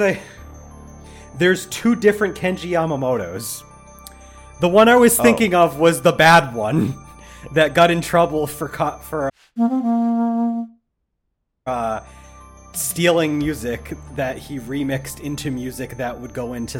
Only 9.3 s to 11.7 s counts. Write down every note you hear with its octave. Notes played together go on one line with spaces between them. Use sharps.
A#3
C4
A#3